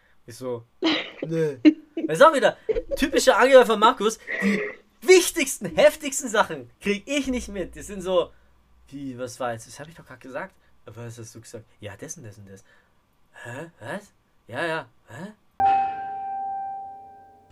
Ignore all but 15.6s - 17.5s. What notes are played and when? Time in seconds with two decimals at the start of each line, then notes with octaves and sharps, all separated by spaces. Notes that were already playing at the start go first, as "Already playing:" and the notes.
Already playing: G5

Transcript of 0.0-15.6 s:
Ich so, nö. Das ist auch wieder typischer Angriff von Markus. Die wichtigsten, heftigsten Sachen kriege ich nicht mit. Die sind so, wie, was war jetzt? Das habe ich doch gerade gesagt. Aber was hast du gesagt? Ja, das und das und das. Hä? Was? Ja, ja. Hä?